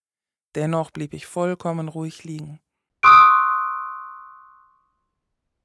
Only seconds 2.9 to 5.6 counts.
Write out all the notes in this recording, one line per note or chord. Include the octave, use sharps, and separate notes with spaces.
C6 C#6 D#6 E6 F#6 D7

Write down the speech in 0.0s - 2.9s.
Dennoch blieb ich vollkommen ruhig liegen.